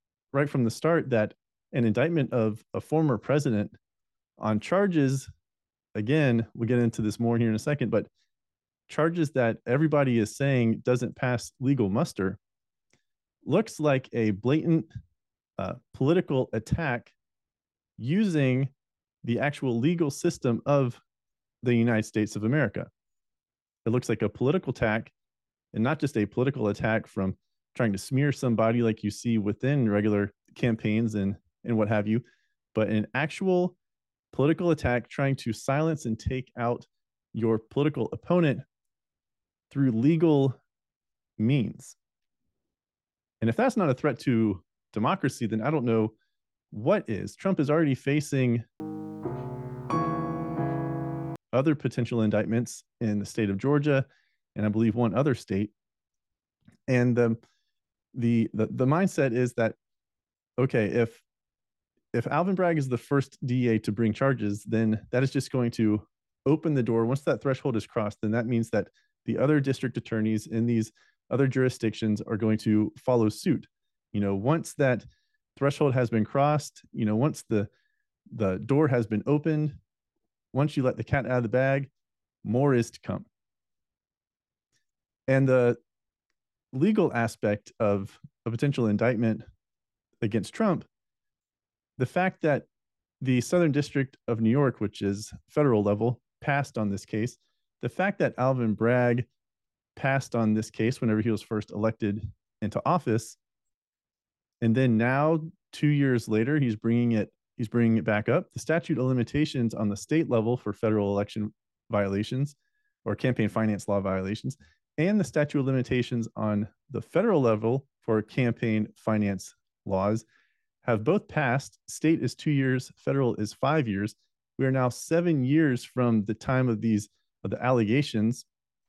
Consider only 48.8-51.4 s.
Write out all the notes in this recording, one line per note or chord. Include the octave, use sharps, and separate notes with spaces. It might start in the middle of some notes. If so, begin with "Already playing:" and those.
Already playing: G#2 D#3
C#2 B2
D#2 C#3 E3 C#6
C#2 C#3 E3